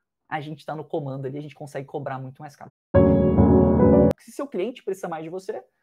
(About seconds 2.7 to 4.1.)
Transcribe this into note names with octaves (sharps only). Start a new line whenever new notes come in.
E1 D2 C#3 F#3 C#5
E1 D2 C#3 F#3
E1 D2 C#3 F#3 B4
D5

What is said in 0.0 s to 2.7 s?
a gente está no comando ali, a gente consegue cobrar muito mais caro.